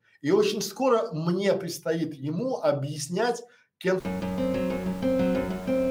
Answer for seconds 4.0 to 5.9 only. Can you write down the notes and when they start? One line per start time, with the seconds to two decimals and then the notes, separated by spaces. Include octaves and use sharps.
4.05 F#2
4.22 F#2
4.38 C4
4.54 F#3
4.70 F#2
4.86 F#2
5.02 C4
5.19 F#3
5.35 F#2
5.50 F#2
5.67 C4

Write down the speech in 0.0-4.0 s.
И очень скоро мне предстоит ему объяснять, кем